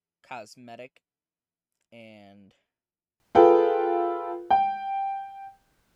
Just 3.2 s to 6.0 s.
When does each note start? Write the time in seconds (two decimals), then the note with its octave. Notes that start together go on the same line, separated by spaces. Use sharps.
3.35 F4 G#4 A4 B4 G5
4.50 G5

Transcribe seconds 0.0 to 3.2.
cosmetic and